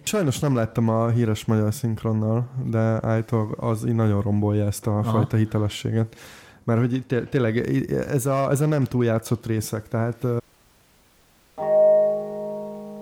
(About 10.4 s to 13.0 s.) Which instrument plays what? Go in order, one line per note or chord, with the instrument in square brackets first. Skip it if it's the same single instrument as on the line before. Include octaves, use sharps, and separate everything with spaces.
[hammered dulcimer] D#3 G#3 F#4